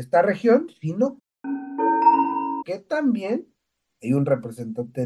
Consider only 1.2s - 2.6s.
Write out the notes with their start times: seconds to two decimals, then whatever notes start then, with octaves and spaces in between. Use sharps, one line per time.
1.44 C#4
1.78 E4 A4 C#5
2.02 A#5
2.13 C#4 B5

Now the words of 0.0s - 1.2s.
esta región, sino